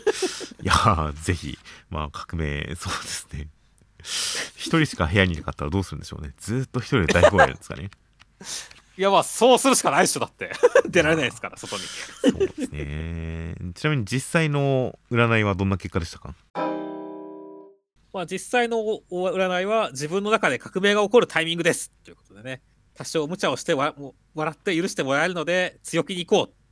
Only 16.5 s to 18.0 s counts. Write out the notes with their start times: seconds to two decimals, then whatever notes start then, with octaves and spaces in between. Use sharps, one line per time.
16.55 E3 G3 A#3 C4 D#4